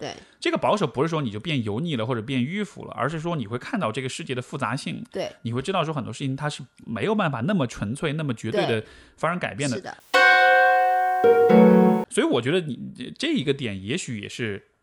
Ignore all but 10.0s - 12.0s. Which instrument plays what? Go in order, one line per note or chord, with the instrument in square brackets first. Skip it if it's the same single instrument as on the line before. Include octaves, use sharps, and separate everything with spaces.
[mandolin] F#4 C5 F#5
[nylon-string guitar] A#4
E3 F#3 A3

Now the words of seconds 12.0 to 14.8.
所以我觉得你这这一个点，也许也是